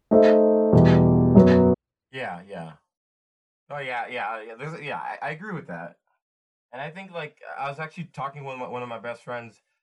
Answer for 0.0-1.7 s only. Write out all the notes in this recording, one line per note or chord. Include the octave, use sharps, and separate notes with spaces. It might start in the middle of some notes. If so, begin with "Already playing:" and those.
A3 D#4 A4 C5 E5
E2 B2 G3
F#2 F#3 B3